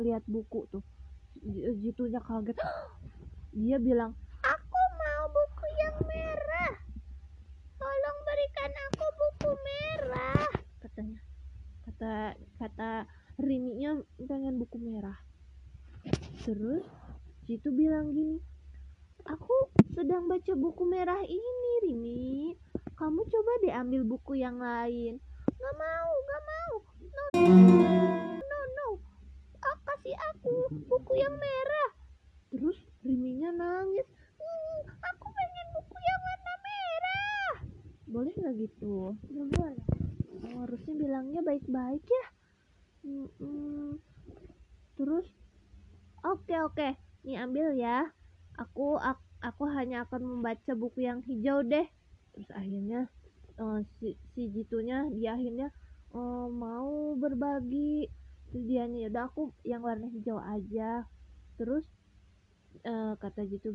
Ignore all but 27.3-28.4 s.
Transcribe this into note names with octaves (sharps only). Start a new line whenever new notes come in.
F4
F#3
A#3
F4
E4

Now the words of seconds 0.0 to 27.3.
lihat buku tuh. Jitunya kaget. Dia bilang, "Aku mau buku yang merah. Tolong berikan aku buku merah." Katanya. Kata kata Riminya pengen buku merah. Terus Jitu bilang gini, Aku sedang baca buku merah ini, Rimi. Kamu coba deh ambil buku yang lain. Gak mau, gak mau. No,